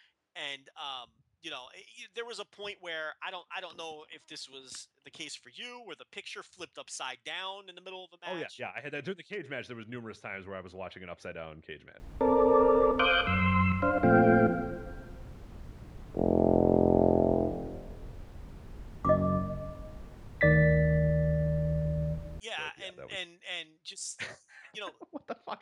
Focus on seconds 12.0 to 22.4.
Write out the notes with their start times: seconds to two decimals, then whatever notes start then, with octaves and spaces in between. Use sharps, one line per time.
12.21 C4 A4 A#4 D5
12.99 C5 F5 D6 D#6 F#6 G6
13.27 F#2 C6 E6
13.82 D4 C5 F5
14.03 A#2 F3 A3 C4 F5 G5
16.16 F1
19.05 F#1 F#2 D#5 D6
20.41 D2 D#3 D5 A6 B6